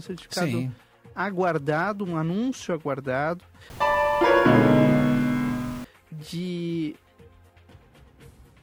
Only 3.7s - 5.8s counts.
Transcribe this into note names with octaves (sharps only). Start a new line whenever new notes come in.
D5 A5 B5
F4 A#4 B4 C#5
B2 D3 G#3 D#4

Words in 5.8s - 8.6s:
de